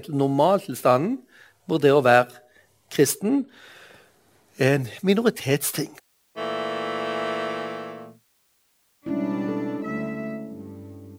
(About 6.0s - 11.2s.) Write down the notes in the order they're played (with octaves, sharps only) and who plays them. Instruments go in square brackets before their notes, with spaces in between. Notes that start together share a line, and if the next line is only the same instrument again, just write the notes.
[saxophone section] A#2 E3 A3
[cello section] B2 G3 D4 [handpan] G#3 C#4 E4
[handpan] A4
[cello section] D2 E5
G2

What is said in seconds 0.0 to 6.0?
til normaltilstanden, hvor det å være kristen er en minoritetsting.